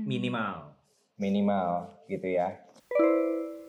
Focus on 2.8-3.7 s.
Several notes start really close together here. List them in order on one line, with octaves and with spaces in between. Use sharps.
B4 D5 E4 C5